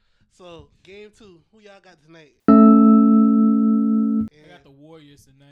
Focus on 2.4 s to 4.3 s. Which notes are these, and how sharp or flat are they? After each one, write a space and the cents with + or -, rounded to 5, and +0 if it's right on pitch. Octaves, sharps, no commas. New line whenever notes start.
A3 +0 C#4 +0 E6 +0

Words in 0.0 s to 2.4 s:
So game two, who y'all got tonight?